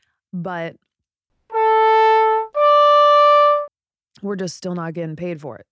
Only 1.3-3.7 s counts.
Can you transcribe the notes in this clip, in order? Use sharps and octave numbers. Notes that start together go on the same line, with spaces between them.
A4
D5